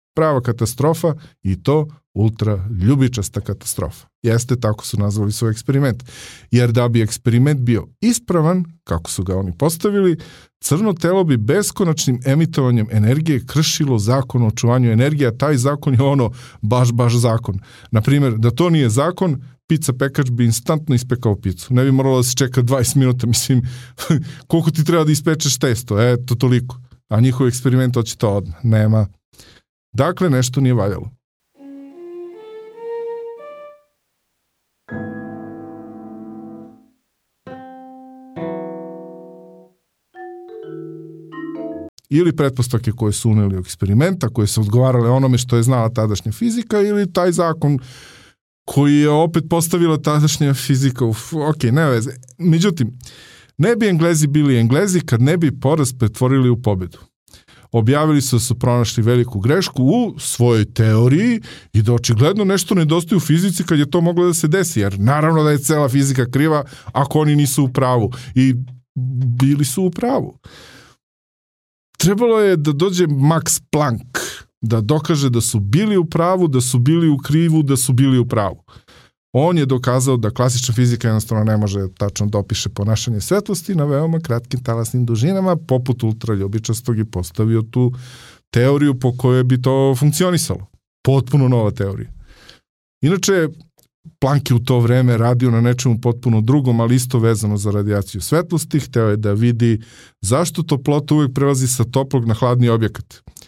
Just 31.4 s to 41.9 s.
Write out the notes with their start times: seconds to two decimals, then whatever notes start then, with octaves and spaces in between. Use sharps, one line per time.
31.57 C#4
31.94 F4
32.36 A4
32.75 A#4
33.38 D5
34.89 G#1 A2 B3 G#6
37.47 C4
38.36 E3 F#3
40.14 F4 F#5 A6
40.48 G4 A4
40.63 D#3 E4 F#4
41.32 C#4 D#4 E4 C6 A#6
41.55 A#3 D#4 A4 C5 E5
41.72 F2